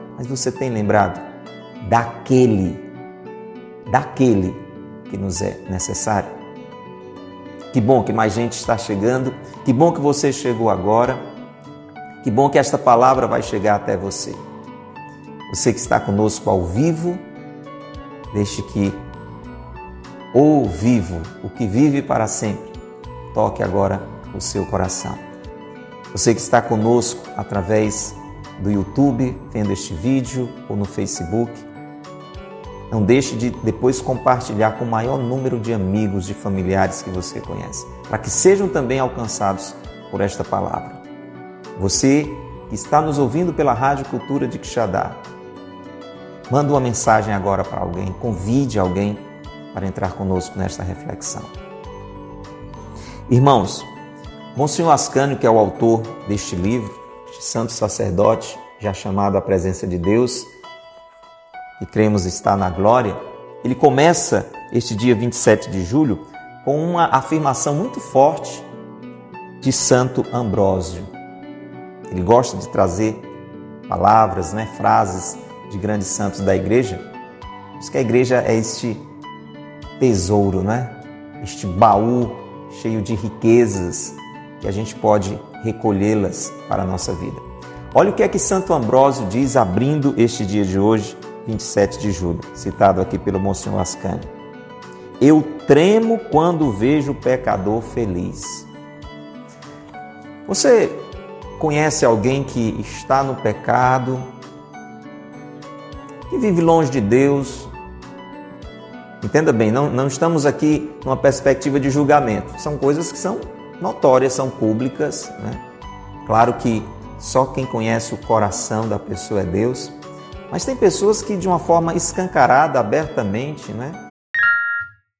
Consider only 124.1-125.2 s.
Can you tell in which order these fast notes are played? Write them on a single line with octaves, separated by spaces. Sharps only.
A#6 G#6 F6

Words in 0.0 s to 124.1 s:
mas você tem lembrado daquele, daquele que nos é necessário. Que bom que mais gente está chegando, que bom que você chegou agora, que bom que esta palavra vai chegar até você. Você que está conosco ao vivo, Deixe que o vivo, o que vive para sempre, toque agora o seu coração. Você que está conosco através do YouTube, vendo este vídeo ou no Facebook, não deixe de depois compartilhar com o maior número de amigos, de familiares que você conhece, para que sejam também alcançados por esta palavra. Você que está nos ouvindo pela Rádio Cultura de Quixadá, Manda uma mensagem agora para alguém, convide alguém para entrar conosco nesta reflexão. Irmãos, Monsenhor Ascânio, que é o autor deste livro, este santo sacerdote, já chamado à presença de Deus, e cremos está na glória, ele começa este dia 27 de julho com uma afirmação muito forte de Santo Ambrósio. Ele gosta de trazer palavras, né, frases de grandes santos da igreja. Diz que a igreja é este tesouro, né? Este baú cheio de riquezas que a gente pode recolhê-las para a nossa vida. Olha o que é que Santo Ambrósio diz abrindo este dia de hoje, 27 de julho, citado aqui pelo Monsenhor Ascani. Eu tremo quando vejo o pecador feliz. Você conhece alguém que está no pecado, que vive longe de Deus? Entenda bem, não, não estamos aqui numa perspectiva de julgamento. São coisas que são notórias, são públicas. Né? Claro que só quem conhece o coração da pessoa é Deus, mas tem pessoas que, de uma forma escancarada, abertamente, né?